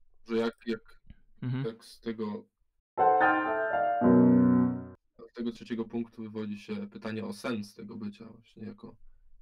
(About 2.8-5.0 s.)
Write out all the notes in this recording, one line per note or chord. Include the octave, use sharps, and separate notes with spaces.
A4 C5 F#5
G5 C6 D#6 F6 G6 A6
A4 E5
D5 F5
F#2 B2